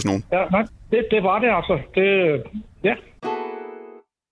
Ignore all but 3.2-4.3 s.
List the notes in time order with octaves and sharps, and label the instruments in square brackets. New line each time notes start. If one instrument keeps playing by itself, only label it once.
[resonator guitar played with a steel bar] A#3 B3 E4 F#4 G#4 A4